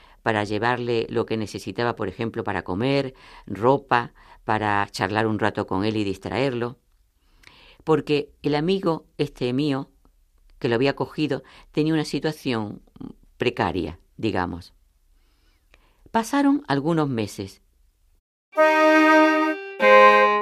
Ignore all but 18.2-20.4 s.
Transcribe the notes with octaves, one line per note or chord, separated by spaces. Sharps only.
D#4 G4
G#3 C5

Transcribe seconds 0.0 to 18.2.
para llevarle lo que necesitaba, por ejemplo, para comer, ropa, para charlar un rato con él y distraerlo. Porque el amigo este mío que lo había cogido tenía una situación precaria, digamos. Pasaron algunos meses